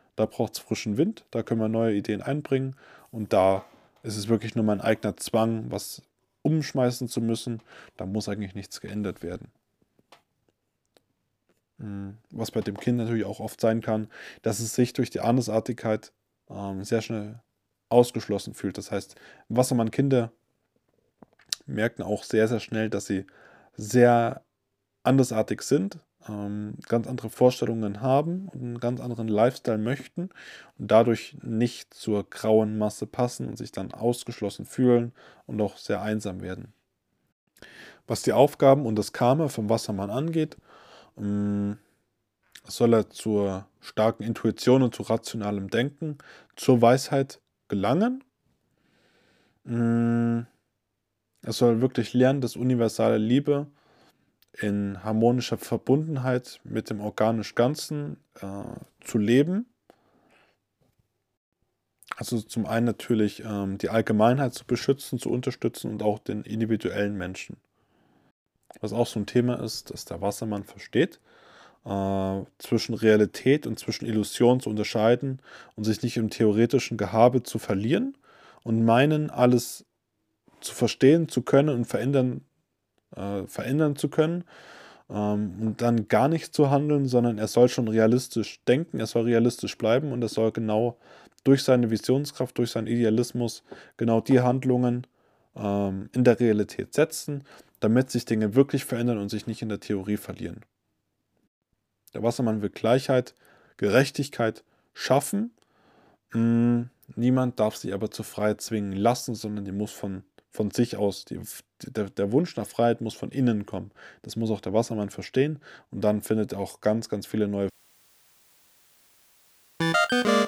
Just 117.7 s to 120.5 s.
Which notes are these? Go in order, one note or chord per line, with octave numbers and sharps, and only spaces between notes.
E3 A6
D#5 F5 F6
B3 G6
G#3 A#3 D5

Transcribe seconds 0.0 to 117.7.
da braucht es frischen Wind, da können wir neue Ideen einbringen und da ist es wirklich nur mein eigener Zwang, was umschmeißen zu müssen. Da muss eigentlich nichts geändert werden. Hm, was bei dem Kind natürlich auch oft sein kann, dass es sich durch die Andersartigkeit ähm, sehr schnell ausgeschlossen fühlt. Das heißt, Wassermann-Kinder merken auch sehr, sehr schnell, dass sie sehr andersartig sind, ähm, ganz andere Vorstellungen haben und einen ganz anderen Lifestyle möchten und dadurch nicht zur grauen Masse passen und sich dann ausgeschlossen fühlen und auch sehr einsam werden. Was die Aufgaben und das Karma vom Wassermann angeht, soll er zur starken Intuition und zu rationalem Denken, zur Weisheit gelangen. Ähm, er soll wirklich lernen, dass universale Liebe in harmonischer Verbundenheit mit dem organisch Ganzen äh, zu leben. Also zum einen natürlich ähm, die Allgemeinheit zu beschützen, zu unterstützen und auch den individuellen Menschen. Was auch so ein Thema ist, dass der Wassermann versteht, äh, zwischen Realität und zwischen Illusion zu unterscheiden und sich nicht im theoretischen Gehabe zu verlieren und meinen, alles zu verstehen, zu können und verändern äh, verändern zu können ähm, und dann gar nicht zu handeln, sondern er soll schon realistisch denken, er soll realistisch bleiben und er soll genau durch seine Visionskraft, durch seinen Idealismus genau die Handlungen ähm, in der Realität setzen, damit sich Dinge wirklich verändern und sich nicht in der Theorie verlieren. Der Wassermann will Gleichheit, Gerechtigkeit schaffen. Hm, niemand darf sich aber zur Freiheit zwingen lassen, sondern die muss von von sich aus. Die, der, der, Wunsch nach Freiheit muss von innen kommen. Das muss auch der Wassermann verstehen und dann findet er auch ganz, ganz viele neue